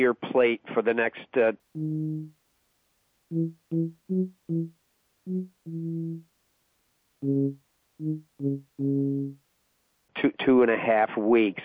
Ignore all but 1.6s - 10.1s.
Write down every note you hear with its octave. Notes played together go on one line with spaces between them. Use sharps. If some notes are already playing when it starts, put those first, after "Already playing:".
D#3
E3
E3
F#3
E3
F#3
E3
C#3
D#3
C#3
C#3